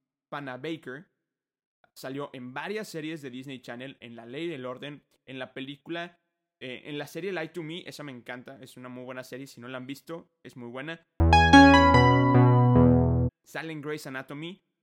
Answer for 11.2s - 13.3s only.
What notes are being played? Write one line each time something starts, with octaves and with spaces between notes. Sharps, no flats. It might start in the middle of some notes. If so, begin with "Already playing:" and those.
Already playing: E2
G#5
C#4 G#5
B5
B2 B5
B2
E2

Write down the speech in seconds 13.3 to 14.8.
Sale en Grey's Anatomy,